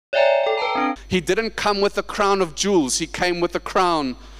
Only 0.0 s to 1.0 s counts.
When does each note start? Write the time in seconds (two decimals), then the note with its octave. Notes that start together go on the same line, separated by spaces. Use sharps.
0.13 C#5 D5 E5 G5 G#5 A#5
0.43 A4 G5
0.57 B4 G5 A5 A#5
0.75 C4 D4 D7